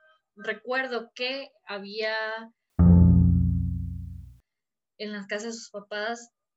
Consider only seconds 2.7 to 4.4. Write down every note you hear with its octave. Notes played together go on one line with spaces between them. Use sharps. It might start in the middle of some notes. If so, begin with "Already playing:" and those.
B1 F2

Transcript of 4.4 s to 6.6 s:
en las casas de sus papás